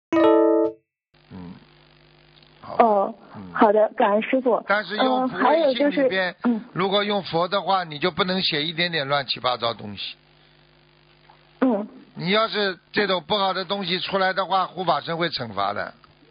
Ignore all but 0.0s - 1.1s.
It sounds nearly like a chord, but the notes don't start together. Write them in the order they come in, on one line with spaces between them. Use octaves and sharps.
E4 D#5 D5 A4